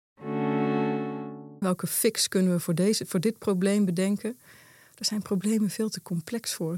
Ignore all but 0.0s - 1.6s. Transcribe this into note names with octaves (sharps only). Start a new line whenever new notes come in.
D3 A3 C#4 F#4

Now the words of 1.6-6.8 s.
Welke fix kunnen we voor, deze, voor dit probleem bedenken? Er zijn problemen veel te complex voor.